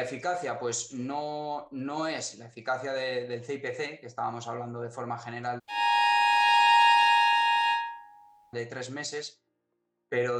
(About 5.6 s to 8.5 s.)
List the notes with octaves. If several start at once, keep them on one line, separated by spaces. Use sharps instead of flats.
G#5 A#5